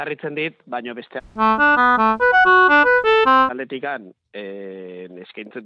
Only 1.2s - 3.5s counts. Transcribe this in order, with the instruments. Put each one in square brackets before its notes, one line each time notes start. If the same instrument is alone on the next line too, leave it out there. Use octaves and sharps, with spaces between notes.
[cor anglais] A3
D4
B3
A3
B4
F#5
F#4
D4
B4
A4
C4